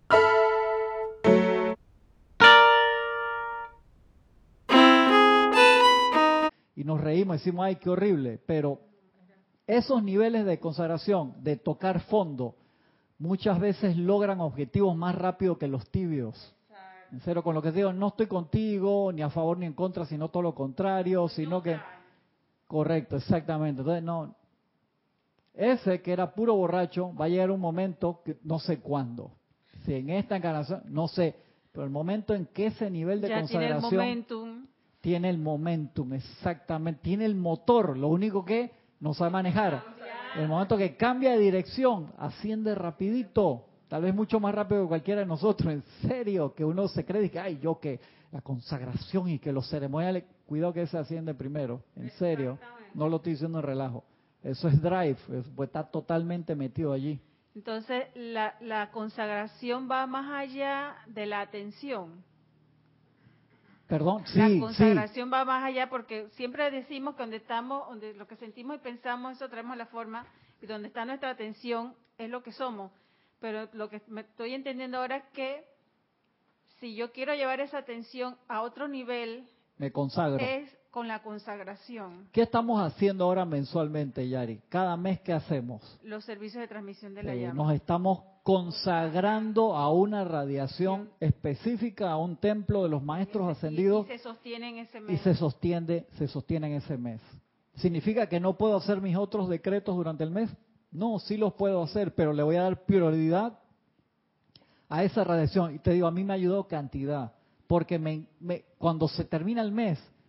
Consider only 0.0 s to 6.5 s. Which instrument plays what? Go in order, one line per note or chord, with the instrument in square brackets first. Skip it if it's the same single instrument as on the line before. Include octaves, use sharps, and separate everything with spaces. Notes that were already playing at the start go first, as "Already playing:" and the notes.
[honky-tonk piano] A4 E5 B5 F6
F#3 A3
[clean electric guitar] A#4 D5
[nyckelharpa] C4 E4
G#4
B4 A5
B5
D#4